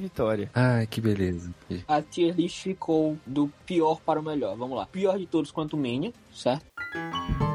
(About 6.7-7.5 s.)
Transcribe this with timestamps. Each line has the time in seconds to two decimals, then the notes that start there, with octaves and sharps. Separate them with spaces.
6.77 F6 B6
6.92 E3 G#6
7.11 F2 C#6 F#7
7.29 D#3 C#4
7.40 D#3 G3 A4 D5 C6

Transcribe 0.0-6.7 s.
vitória. Ai, que beleza. A tier list ficou do pior para o melhor. Vamos lá. Pior de todos quanto Mania, certo?